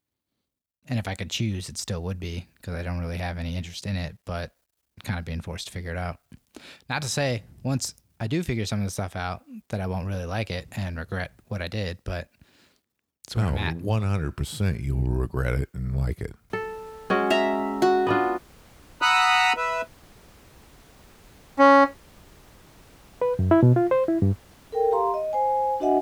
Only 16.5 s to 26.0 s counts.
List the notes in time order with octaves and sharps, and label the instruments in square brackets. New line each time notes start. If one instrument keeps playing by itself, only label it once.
[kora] A4
G#3 C#4 F#4
[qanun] E5 A#5
F#4
[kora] B3 D4 F4
[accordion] F#5 A#5 B5 D#6 E6 F#6
B4 E5
[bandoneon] C#4
[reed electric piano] B4
F#2
E4
B2
F4
C5
E4
G2
[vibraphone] A4 A#4 G5
G4 F5 A#5 C6
D#5
C5 G#5
D4 F#4 D#5 E5 F#5 G#5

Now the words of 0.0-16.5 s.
And if I could choose, it still would be because I don't really have any interest in it, but kind of being forced to figure it out. Not to say once I do figure some of the stuff out that I won't really like it and regret what I did, but that's where I'm at. one hundred percent. You will regret it and like it.